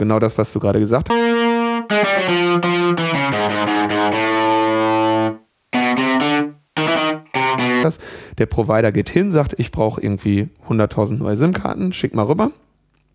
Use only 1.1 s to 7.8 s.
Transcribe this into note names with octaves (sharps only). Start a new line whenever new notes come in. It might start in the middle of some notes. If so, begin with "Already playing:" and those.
Already playing: A#3
G#3
G3
F#3
F3
F3
E3
C#3
G#2
G#2
G#2
G#2
A2
B2
C3
D3
D#3
E3
D#3
C3
B2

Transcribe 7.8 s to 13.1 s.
hast, der Provider geht hin, sagt, ich brauche irgendwie 100.000 neue SIM-Karten, schick mal rüber.